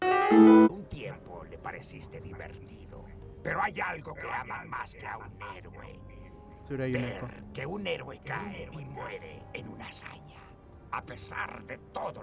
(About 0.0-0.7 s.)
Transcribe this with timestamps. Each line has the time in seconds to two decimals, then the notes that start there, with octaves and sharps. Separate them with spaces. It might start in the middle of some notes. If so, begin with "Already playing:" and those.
0.02 F#4
0.11 G4
0.22 G#4
0.30 A2 A4
0.47 B4